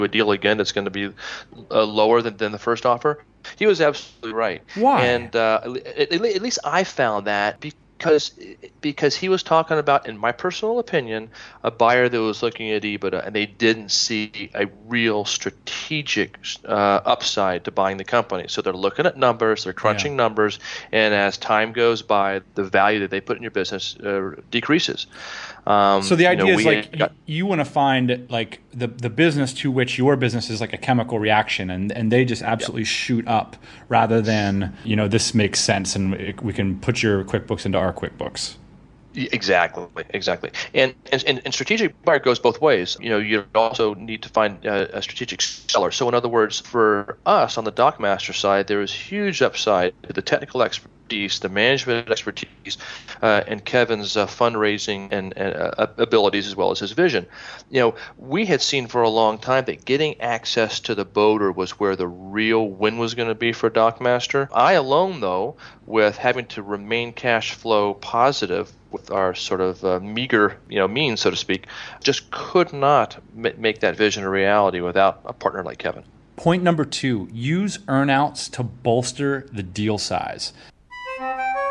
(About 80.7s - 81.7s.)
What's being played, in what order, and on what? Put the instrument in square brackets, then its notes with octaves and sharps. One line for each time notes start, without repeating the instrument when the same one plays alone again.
[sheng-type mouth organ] B5
C5
C4
G5
C#5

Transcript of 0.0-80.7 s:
a deal again that's going to be uh, lower than, than the first offer, he was absolutely right. Why? And uh, at, at, least I found that because because because he was talking about, in my personal opinion, a buyer that was looking at EBITDA and they didn't see a real strategic uh, upside to buying the company. So they're looking at numbers, they're crunching yeah. numbers, and as time goes by, the value that they put in your business uh, decreases. Um, so the idea you know, is like got, you, you want to find like the the business to which your business is like a chemical reaction, and and they just absolutely shoot up rather than you know this makes sense and we can put your QuickBooks into our QuickBooks. Exactly, exactly. And, and and strategic buyer goes both ways. You know, you also need to find a, a, strategic seller. So, in other words, for us on the DockMaster side, there is huge upside to the technical expertise expertise, the management expertise, uh, and Kevin's uh, fundraising and, and uh, abilities as well as his vision. You know, we had seen for a long time that getting access to the boater was where the real win was going to be for DockMaster. I alone, though, with having to remain cash flow positive with our sort of uh, meager, you know, means, so to speak, just could not m- make that vision a reality without a partner like Kevin. Point number two use earnouts to bolster the deal size.